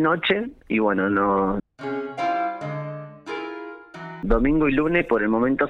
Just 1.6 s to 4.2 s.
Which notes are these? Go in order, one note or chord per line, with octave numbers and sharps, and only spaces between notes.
C3 C#4 G#4
G3 E4 F4 C5 F5 G5
D3 G#3 D#5
E4 F4 G#4 A#4
E3 F#3 F#4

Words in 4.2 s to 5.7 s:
domingo y lunes por el momento